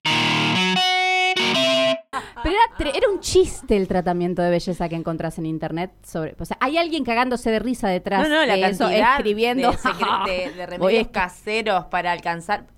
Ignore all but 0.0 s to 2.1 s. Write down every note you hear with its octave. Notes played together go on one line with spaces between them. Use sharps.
A#2 D#3
F#3
F#4
A#3 F#4
C4 E5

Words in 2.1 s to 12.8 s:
pero era, era un chiste el tratamiento de belleza que encontrás en internet sobre, o sea, hay alguien cagándose de risa detrás No, no, la de eso, escribiendo de, de- de Voy a remedios caseros para alcanzar.